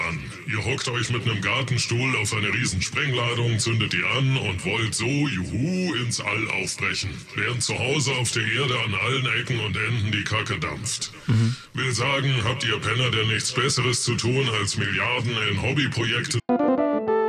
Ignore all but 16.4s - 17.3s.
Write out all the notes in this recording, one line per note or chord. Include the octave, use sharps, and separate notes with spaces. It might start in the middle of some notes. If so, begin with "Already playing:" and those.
B3 F4
D4
B3 C4
D4 E5
A3
G4 A4